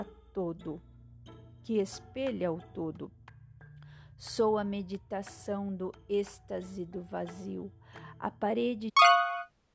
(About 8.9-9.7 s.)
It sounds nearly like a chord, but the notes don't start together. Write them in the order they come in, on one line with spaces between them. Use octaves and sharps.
C#6 D#6 F5 F#6